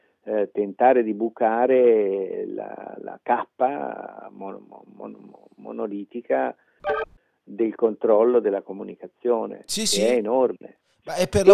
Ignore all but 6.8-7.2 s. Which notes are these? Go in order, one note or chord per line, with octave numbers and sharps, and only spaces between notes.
A4 D5 D#5 G5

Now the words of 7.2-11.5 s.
del controllo della comunicazione, sì, che sì. è enorme e la...